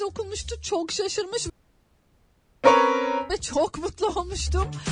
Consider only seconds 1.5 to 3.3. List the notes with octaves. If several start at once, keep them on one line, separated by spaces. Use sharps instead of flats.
C4 C#4 A#4 B4 C#5